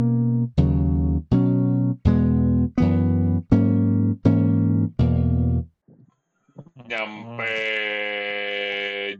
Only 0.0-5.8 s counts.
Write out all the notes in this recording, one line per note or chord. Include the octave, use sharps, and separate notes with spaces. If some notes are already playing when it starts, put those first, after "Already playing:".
Already playing: B2 A#3 C#4
D#2 C#3 F#3
B2 F#3 C#4
E2 B2 G#3 B3
F#2 E3 B3
G#2 F#3 A#3 C#4
G#2 E3 A#3 C#4
E2 B2 A#3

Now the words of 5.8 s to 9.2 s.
Nyampe mm.